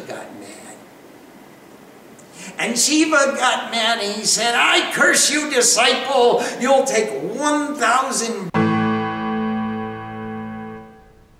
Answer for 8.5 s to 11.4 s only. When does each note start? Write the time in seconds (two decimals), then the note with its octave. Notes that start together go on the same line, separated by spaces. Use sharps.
8.54 A2 E3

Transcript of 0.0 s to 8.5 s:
got mad. And Shiva got mad and he said, I curse you, disciple. You'll take 1,000